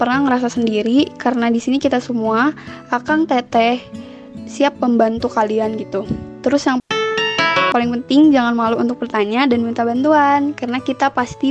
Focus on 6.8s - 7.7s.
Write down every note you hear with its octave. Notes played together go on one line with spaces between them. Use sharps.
A4
A#5
E4
F#3